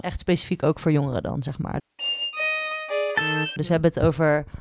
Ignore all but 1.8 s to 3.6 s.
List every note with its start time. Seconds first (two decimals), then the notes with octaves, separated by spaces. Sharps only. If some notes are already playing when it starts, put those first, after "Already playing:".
2.00 F7
2.35 D#5 D#6
2.89 G#4 D5
3.17 D#3 A4 A5 G6 E7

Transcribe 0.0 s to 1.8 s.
Echt specifiek ook voor jongeren dan, zeg maar.